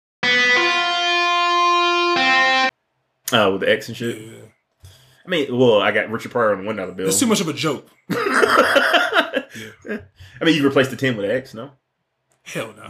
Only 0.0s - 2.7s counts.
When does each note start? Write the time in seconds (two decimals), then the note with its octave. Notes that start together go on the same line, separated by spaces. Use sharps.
0.23 B3
0.57 F4
2.17 C4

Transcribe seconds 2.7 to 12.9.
Uh with the X and shit. Yeah. I mean, well, I got Richard Pryor on the one dollar bill. That's too much of a joke. I mean, you replaced the 10 with an X, no? Hell no.